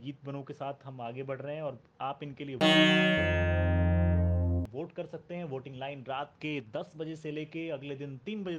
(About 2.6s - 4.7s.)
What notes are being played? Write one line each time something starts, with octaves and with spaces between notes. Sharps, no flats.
D#3 F#3
F2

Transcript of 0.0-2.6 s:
गीत बनो के साथ हम आगे बढ़ रहे हैं और आप इनके लिए